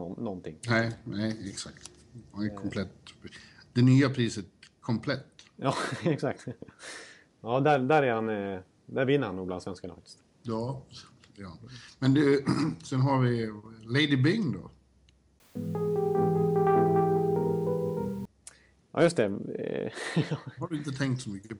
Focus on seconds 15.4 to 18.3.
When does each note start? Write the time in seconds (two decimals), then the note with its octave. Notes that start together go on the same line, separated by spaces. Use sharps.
15.55 G#2 E3 G#3 B3
15.75 G#4
15.96 G4
16.15 G#2 E3 G#3 B3 G4
16.35 G#4
16.56 G4
16.67 G4
16.75 G#2 E3 G#3 B3 E4
16.96 G4
17.16 G#4
17.36 G#2 E3 G#3 B3 A#4
17.67 B4
17.97 E2 B2 G3 B3 A#4